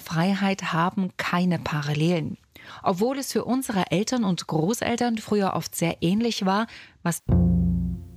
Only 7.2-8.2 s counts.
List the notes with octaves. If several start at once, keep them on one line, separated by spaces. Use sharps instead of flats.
B1 F2